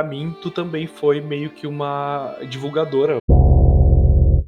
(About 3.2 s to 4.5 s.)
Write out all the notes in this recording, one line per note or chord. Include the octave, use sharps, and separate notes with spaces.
E1 C2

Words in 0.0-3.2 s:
mim tu também foi meio que uma divulgadora